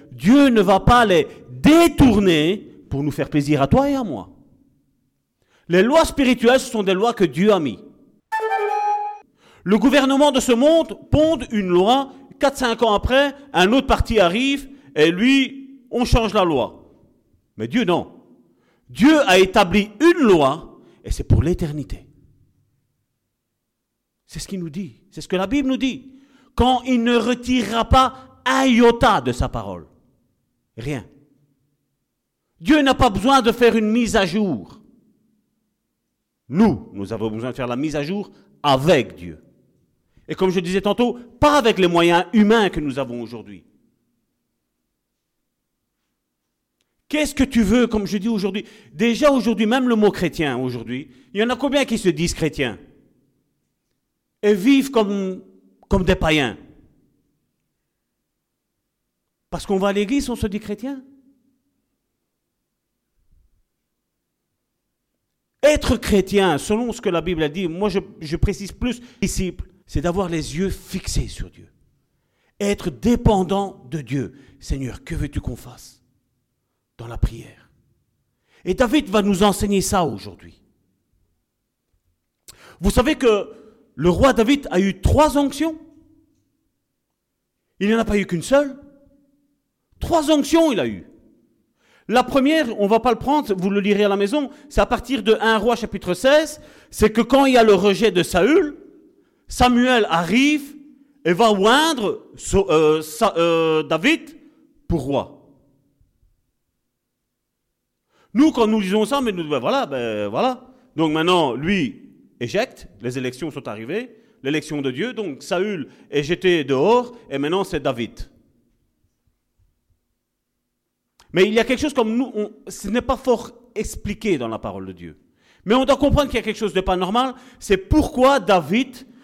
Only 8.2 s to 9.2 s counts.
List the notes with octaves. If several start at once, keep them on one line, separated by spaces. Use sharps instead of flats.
A5
A4
G5
G#4
G#5